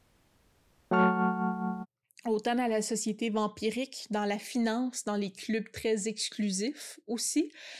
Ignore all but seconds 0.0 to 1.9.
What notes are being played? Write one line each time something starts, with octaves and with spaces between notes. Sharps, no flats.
F#3 A3 F#5 A5 C#6 F6